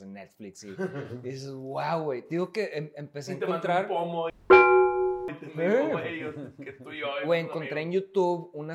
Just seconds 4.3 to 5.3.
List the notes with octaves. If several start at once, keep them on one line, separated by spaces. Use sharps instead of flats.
F#4 B4 G#5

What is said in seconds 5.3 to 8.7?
y te dijo, güey, yo- que tú y yo. Güey, encontré en. YouTube una